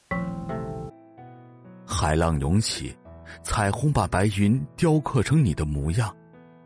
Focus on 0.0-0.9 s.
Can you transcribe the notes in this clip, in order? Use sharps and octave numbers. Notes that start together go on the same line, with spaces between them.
D#1 A1 F3 C4
C3 A3